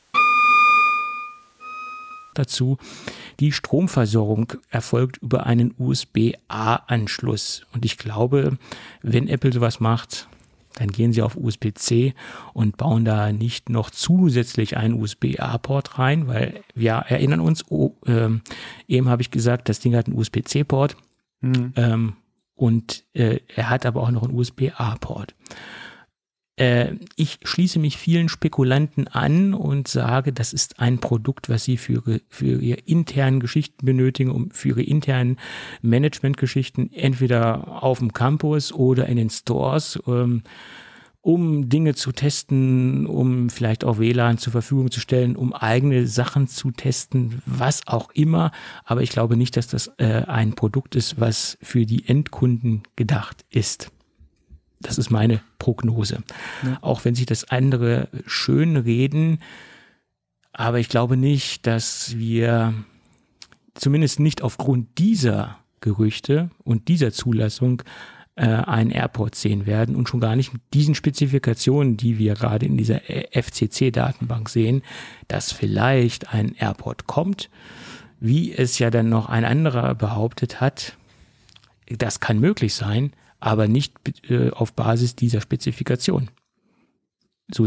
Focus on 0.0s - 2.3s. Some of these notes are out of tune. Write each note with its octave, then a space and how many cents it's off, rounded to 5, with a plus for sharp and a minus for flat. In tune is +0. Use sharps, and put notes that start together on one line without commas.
D#6 -45
D#6 +15